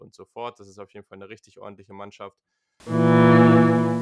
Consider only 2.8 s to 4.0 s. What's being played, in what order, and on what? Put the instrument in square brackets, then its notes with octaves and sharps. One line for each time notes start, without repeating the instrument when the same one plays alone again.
[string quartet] A#2 E3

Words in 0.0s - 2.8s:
und so fort. Das ist auf jeden Fall eine richtig ordentliche Mannschaft.